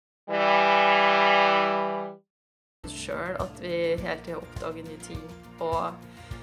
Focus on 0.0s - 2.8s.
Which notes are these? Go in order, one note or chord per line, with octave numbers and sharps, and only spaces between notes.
E3 G3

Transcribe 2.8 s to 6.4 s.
oss sjøl. At vi hele tida oppdager nye ting. Og